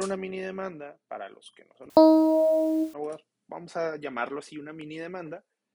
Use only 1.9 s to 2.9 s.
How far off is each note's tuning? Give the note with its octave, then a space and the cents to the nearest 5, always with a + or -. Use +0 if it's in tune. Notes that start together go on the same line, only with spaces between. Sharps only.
D#4 +30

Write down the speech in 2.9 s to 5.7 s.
abogados, vamos a llamarlo así, una mini demanda